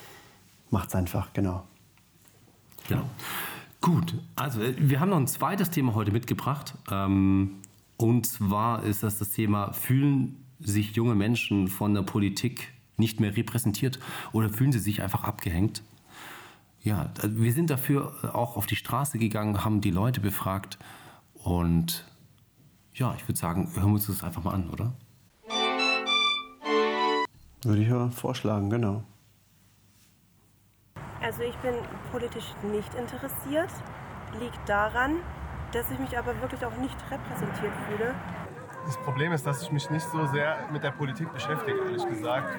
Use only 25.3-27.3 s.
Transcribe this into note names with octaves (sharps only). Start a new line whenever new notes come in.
A3 C4 F#4 D6
E6
D6
A3 D4 F#4 A4 C6
B5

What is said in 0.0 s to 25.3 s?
macht's einfach, genau. Genau. Gut, also wir haben noch ein zweites Thema heute mitgebracht. Ähm, und zwar ist das das Thema, fühlen sich junge Menschen von der Politik nicht mehr repräsentiert oder fühlen sie sich einfach abgehängt? Ja, wir sind dafür auch auf die Straße gegangen, haben die Leute befragt und ja, ich würde sagen, hören wir uns das einfach mal an, oder?